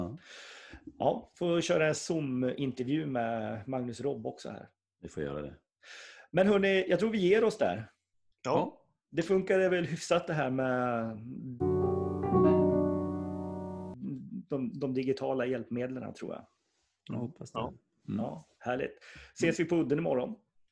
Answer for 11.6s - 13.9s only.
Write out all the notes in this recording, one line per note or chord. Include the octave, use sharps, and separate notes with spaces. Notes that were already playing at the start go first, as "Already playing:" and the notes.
Already playing: F#2 D3 F#3 F#4
G4
G4
F#2 D#3 G3 F#4
D#4
D4
D4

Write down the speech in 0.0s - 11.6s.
Ja. ja, får köra en Zoom-intervju med Magnus Robb också här. Vi får göra det. Men hörni, jag tror vi ger oss där. Ja. Det funkade väl hyfsat det här med